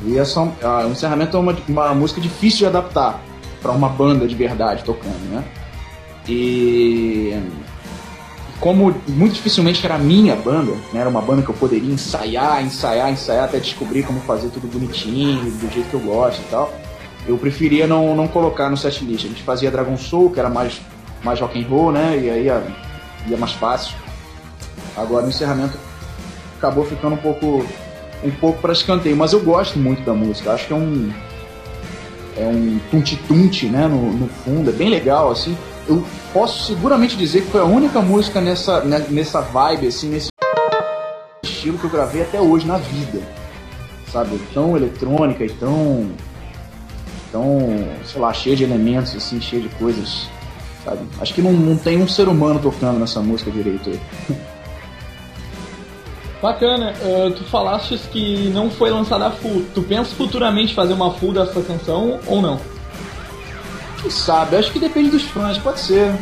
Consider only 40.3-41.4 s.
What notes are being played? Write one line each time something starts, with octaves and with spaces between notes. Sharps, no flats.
C5 D#5
A#4
A4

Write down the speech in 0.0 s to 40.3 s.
E essa, a, o encerramento é uma, uma música difícil de adaptar para uma banda de verdade tocando, né? E como muito dificilmente era a minha banda, né, era uma banda que eu poderia ensaiar, ensaiar, ensaiar até descobrir como fazer tudo bonitinho, do jeito que eu gosto e tal, eu preferia não, não colocar no set list. A gente fazia Dragon Soul, que era mais, mais rock and roll, né, e aí ia, ia mais fácil. Agora no encerramento acabou ficando um pouco um pouco para escanteio, mas eu gosto muito da música. Acho que é um é um tunti-tunti, né, no, no fundo, é bem legal assim eu posso seguramente dizer que foi a única música nessa, né, nessa vibe, assim, nesse